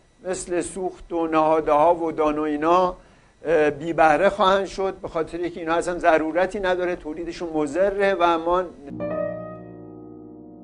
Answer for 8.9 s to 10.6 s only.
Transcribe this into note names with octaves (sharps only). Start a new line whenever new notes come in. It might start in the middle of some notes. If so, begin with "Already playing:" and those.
Already playing: B1 A#2 F3
D5
D#5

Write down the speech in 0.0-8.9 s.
مثل سوخت و نهاده ها و دان و اینا بی بهره خواهند شد. به خاطر که اینا اصلا ضرورتی نداره. تولیدشون مزره و ما